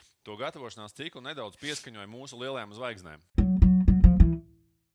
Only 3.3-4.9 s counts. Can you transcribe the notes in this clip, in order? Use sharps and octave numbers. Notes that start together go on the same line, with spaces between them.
F#3
F#3
F#3
F3
E3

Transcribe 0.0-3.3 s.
to gatavošanās ciklu nedaudz pieskaņoja mūsu lielajām zvaigznēm?